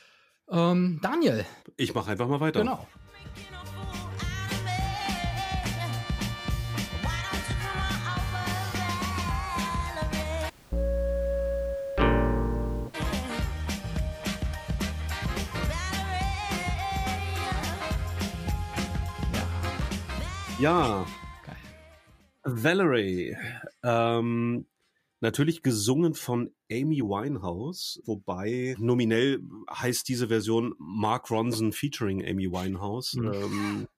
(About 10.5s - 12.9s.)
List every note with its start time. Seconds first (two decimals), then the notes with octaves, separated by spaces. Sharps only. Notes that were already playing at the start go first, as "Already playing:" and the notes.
10.72 A#1 C#5
11.98 A1 A#2 D3 G3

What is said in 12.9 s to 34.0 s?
Ja. Geil. Valerie. Ähm, Natürlich gesungen von Amy Winehouse, wobei nominell heißt diese Version Mark Ronson featuring Amy Winehouse. Mhm. Ähm,